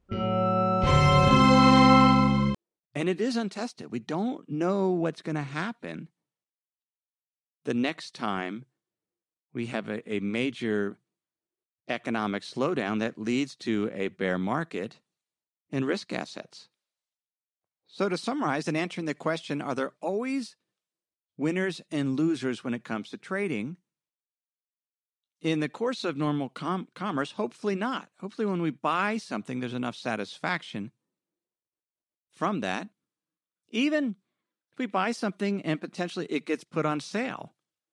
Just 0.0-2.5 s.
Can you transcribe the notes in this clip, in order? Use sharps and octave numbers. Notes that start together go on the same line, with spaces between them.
A2 F#3 E6
D1 F#2 C#3 C5 C6
C#2 C4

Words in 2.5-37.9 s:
And it is untested. We don't know what's going to happen the next time we have a, a major economic slowdown that leads to a bear market in risk assets. So, to summarize and answering the question, are there always winners and losers when it comes to trading? In the course of normal com- commerce, hopefully not. Hopefully, when we buy something, there's enough satisfaction from that. Even if we buy something and potentially it gets put on sale,